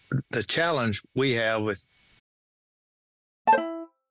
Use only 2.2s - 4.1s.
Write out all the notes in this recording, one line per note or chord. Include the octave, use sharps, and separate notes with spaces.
A5
C5
E4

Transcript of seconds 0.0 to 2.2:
the challenge we have with